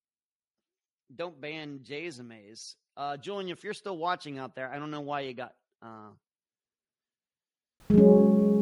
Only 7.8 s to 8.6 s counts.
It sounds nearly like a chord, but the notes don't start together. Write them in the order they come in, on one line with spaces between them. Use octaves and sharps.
G#3 F#3 C#4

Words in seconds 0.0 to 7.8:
Don't ban Jays and. Uh, Julian, if you're still watching out there, I don't know why you got uh,